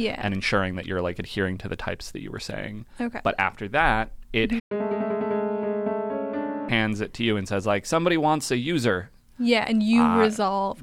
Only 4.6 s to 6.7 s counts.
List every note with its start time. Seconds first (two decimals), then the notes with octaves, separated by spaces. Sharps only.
4.71 G#3
4.80 A3
4.91 G#3
5.00 A3
5.10 G#3
5.21 A3
5.31 G#3
5.63 G#3
5.86 A3
6.10 C#4
6.33 D4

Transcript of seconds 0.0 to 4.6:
Yeah. and ensuring that you're like adhering to the types that you were saying. Okay. But after that, it Mm-hmm.